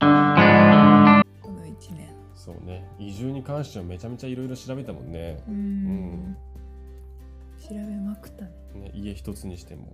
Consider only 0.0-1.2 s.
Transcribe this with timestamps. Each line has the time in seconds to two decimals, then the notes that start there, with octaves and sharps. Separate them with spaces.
0.01 G2 D3
0.37 G#2 F3 G#3 B3 D4
0.72 G#2 D3
1.07 D4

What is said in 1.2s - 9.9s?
この一年。そうね。移住に関してはめちゃめちゃいろいろ調べたもんね。う、ん、調べまくったね。ね家一つにしても。